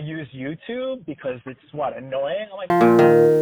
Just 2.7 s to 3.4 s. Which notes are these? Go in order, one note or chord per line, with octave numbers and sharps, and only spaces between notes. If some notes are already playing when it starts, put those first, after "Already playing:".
Already playing: F3
A#2
D#3